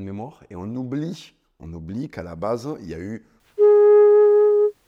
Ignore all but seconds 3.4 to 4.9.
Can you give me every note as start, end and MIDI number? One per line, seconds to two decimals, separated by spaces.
3.59 4.66 68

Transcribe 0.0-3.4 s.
de mémoire et on oublie, on oublie qu'à la base, il y a eu